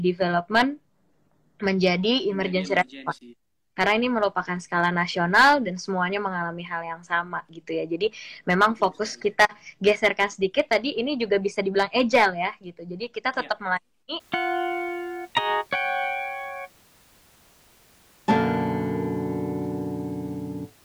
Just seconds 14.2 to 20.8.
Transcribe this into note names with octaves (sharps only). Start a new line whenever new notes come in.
F4 F#5
F#4 G#4 D#5 A#5
C#5 F#5 G5
F#2 B2 D3 A#3 A#4 A5